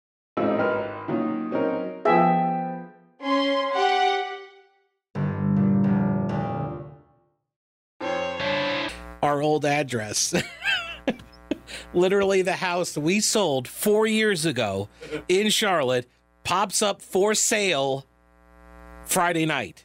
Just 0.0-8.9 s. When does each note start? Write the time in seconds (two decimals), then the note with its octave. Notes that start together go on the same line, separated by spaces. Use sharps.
0.37 A1 G#2 C4 D#4 F4 E6
0.59 G#1 A#4 B4 F6
1.08 D#3 F#3 A#3 C#4 F4
1.51 F#3 C4 C#4 D#4 A#4
2.05 F3 B3 G#4 E5 G5
3.22 C#4 C6
3.73 G4 F#5
5.15 G1
5.56 A#2
5.84 F1
6.29 D2
8.01 F2 C5 C#5 G5
8.40 D4 E4 C5 C#5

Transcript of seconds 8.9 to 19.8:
our old address. Literally, the house we sold four years ago in Charlotte pops up for sale Friday night.